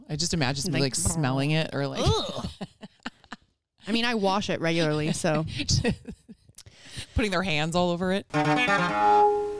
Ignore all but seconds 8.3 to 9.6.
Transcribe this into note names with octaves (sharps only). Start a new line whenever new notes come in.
D3
D3
B3
G3
F3
G#2